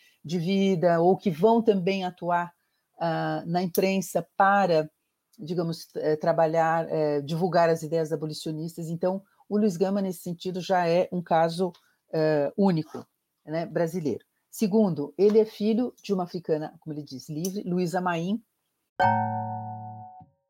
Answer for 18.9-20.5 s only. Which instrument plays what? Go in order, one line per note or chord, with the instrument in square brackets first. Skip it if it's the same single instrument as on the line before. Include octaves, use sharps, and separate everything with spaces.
[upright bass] A2 F#3 [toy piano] C#5 G5 A#5 [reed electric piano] F#5 A5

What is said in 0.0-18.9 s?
de vida, ou que vão também atuar uh, na imprensa para digamos, é, trabalhar, é, divulgar as ideias abolicionistas. Então, o Luiz Gama, nesse sentido, já é um caso é, único, né, brasileiro. Segundo, ele é filho de uma africana, como ele diz, livre, Luísa Maim.